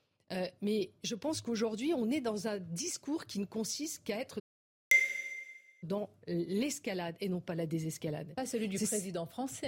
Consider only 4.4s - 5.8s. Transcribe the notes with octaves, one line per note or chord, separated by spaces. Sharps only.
C7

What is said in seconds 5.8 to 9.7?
dans l'escalade et non pas la désescalade. Pas celui du président français.